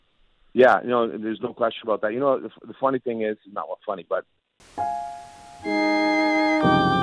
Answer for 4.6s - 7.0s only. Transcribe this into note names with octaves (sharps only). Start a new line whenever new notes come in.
F5 G#5
G#3 D#4 G#5 C7
F#1 C2 F3 G5 D6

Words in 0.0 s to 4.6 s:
Yeah, you know, there's no question about that. You know, the, the funny thing is, not what funny, but